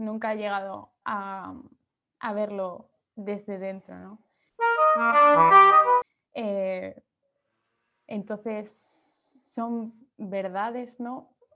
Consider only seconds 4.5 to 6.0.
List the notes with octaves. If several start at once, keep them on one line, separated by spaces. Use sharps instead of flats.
A#4
D#5
A#3
D4
E3
G4
D#5
B4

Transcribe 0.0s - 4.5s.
nunca he llegado a, verlo desde dentro, ¿no?